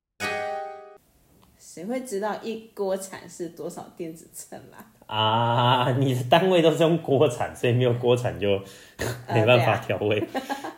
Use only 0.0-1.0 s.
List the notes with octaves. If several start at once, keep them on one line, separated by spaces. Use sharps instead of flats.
G4 G#4 D#5 F#5 G#5